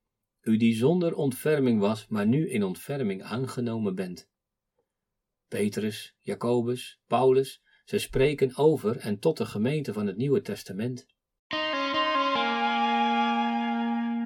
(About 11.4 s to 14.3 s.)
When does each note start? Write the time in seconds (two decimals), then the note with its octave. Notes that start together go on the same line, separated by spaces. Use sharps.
11.53 D#4 C6
11.73 C#4
11.94 D#4
12.15 C#4
12.35 A#3 G#5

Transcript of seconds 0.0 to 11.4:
U die zonder ontferming was, maar nu in ontferming aangenomen bent. Petrus, Jacobus, Paulus, ze spreken over en tot de gemeente van het Nieuwe Testament.